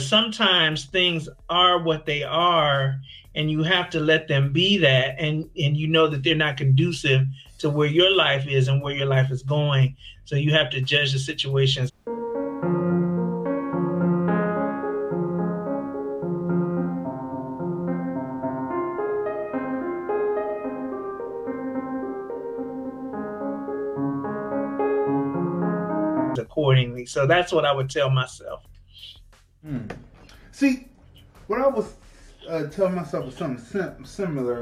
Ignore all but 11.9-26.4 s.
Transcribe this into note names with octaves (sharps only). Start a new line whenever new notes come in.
A#3
C#4
F3
F3
A#3
C#4
F3
F3
G#3
C#4
G#4
F3
G#3
C#4
G#4
F3
F3
C4
C3
C3
F3
C4
C3
C3
F4
G#4
D#5
C4
F4
G#4
D#5
C4
G4
A#4
C4
C4
G4
A#4
C4
C4
G#3
C#4
G#4
C#3
G#3
C#4
G#4
C#3
F3
G#3
D#4
C3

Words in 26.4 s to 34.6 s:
accordingly. So that's what I would tell myself. Hmm. See, what I was uh, telling myself was something sim- similar,